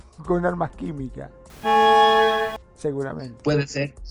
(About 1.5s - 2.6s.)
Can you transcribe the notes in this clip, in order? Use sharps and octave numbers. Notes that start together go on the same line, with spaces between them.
A3 G#5